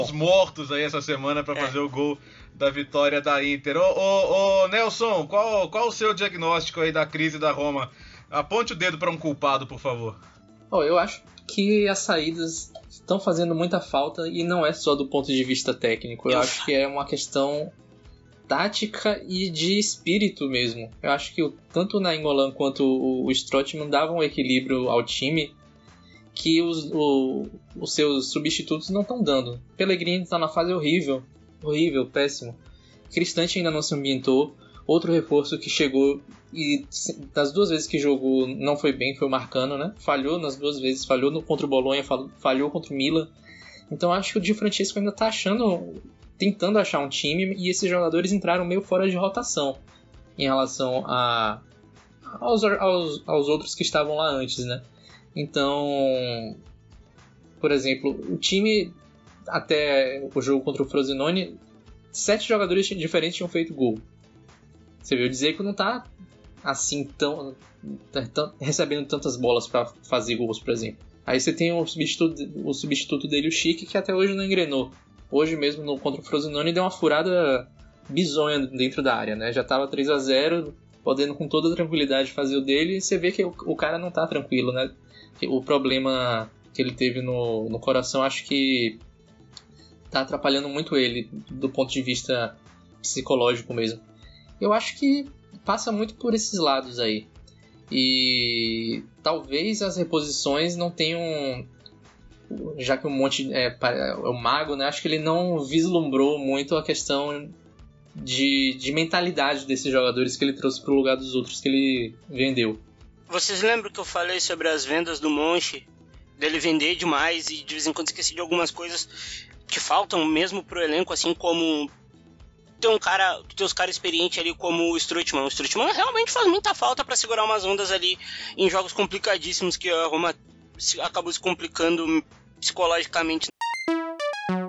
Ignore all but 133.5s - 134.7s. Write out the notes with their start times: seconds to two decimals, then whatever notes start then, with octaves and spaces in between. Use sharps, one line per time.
133.61 A#5
133.74 C7
133.88 E4
134.20 D5
134.33 G#5
134.49 F#3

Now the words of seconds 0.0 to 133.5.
dos mortos aí essa semana para é. fazer o gol da vitória da Inter. Ô, ô, ô, Nelson, qual, qual o seu diagnóstico aí da crise da Roma? Aponte o dedo para um culpado, por favor. Oh, eu acho que as saídas estão fazendo muita falta e não é só do ponto de vista técnico. Eu acho que é uma questão tática e de espírito mesmo. Eu acho que tanto o Nainggolan quanto o, o Strootman davam um equilíbrio ao time que os, o, os seus substitutos não estão dando. Pellegrini está na fase horrível horrível, péssimo. Cristante ainda não se ambientou. Outro reforço que chegou e das duas vezes que jogou não foi bem foi o Marcano, né? Falhou nas duas vezes, falhou no, contra o Bolonha, falhou contra o Milan. Então acho que o Di Francesco ainda tá achando, tentando achar um time e esses jogadores entraram meio fora de rotação em relação a aos, aos, aos outros que estavam lá antes, né? Então, por exemplo, o time até o jogo contra o Frosinone, sete jogadores diferentes tinham feito gol. Você viu dizer que não tá assim tão, tão recebendo tantas bolas para fazer gols, por exemplo. Aí você tem o substituto, o substituto dele, o Chique, que até hoje não engrenou. Hoje mesmo no contra o Frosinone deu uma furada bizonha dentro da área, né? Já tava 3 a 0 podendo com toda tranquilidade fazer o dele, e você vê que o, o cara não tá tranquilo, né? O problema que ele teve no, no coração, acho que tá atrapalhando muito ele do ponto de vista psicológico mesmo. Eu acho que passa muito por esses lados aí. E talvez as reposições não tenham. Já que o monte é, é o mago, né? Acho que ele não vislumbrou muito a questão de, de mentalidade desses jogadores que ele trouxe para o lugar dos outros que ele vendeu. Vocês lembram que eu falei sobre as vendas do Monte? Dele vender demais e de vez em quando esqueci de algumas coisas que faltam mesmo pro elenco, assim como ter um cara, ter os caras experientes ali como o Strutman. O Strutman realmente faz muita falta para segurar umas ondas ali em jogos complicadíssimos que a Roma se, acabou se complicando psicologicamente